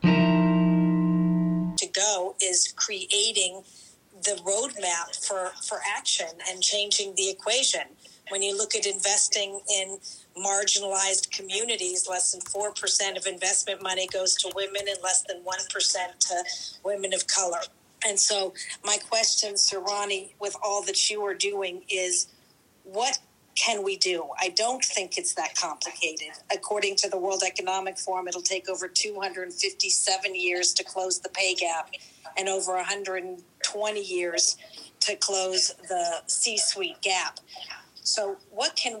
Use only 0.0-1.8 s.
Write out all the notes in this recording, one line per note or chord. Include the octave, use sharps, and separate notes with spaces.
F3 D#4 E4 A#4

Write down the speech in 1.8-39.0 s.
to go is creating the roadmap for, for action and changing the equation. When you look at investing in marginalized communities, less than 4% of investment money goes to women and less than 1% to women of color. And so, my question, Ronnie, with all that you are doing, is what can we do? I don't think it's that complicated. According to the World Economic Forum, it'll take over 257 years to close the pay gap and over 120 years to close the C suite gap. So, what can